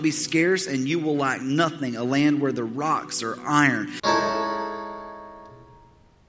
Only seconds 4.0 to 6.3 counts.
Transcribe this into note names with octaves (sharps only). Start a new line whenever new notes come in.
G#3 C#4 D#4 E4 A4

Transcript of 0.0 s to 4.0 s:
be scarce and you will lack nothing. A land where the rocks are iron